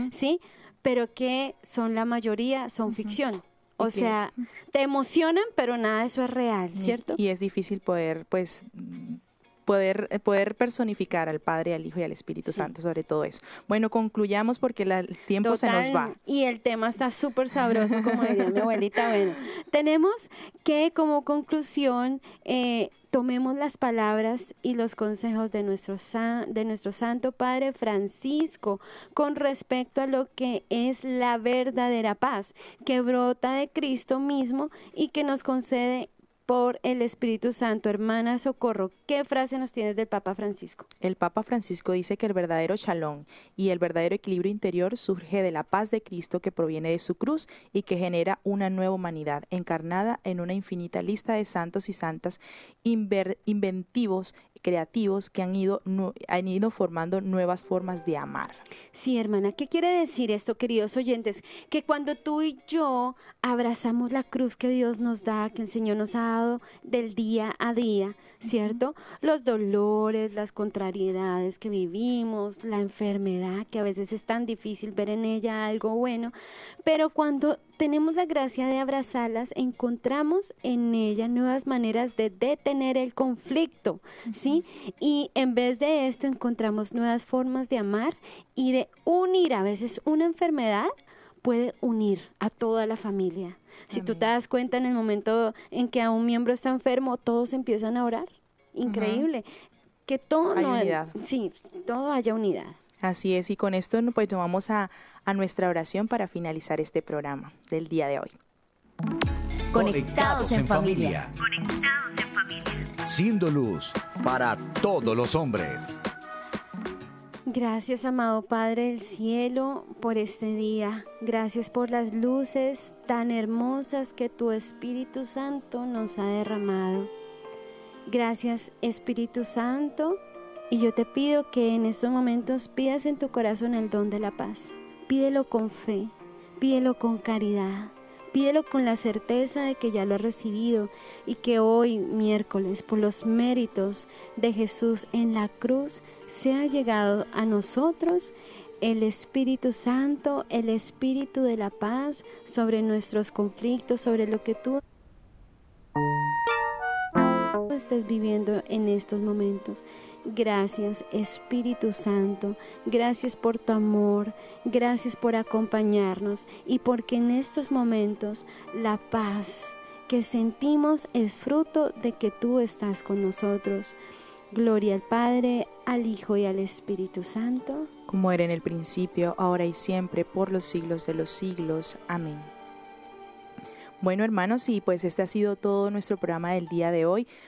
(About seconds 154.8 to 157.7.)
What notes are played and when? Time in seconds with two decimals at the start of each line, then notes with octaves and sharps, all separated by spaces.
155.96 D3 A#5
156.47 A#4 D5 A5
156.82 F#5
157.15 F3 A3 C4 E4
157.54 G#3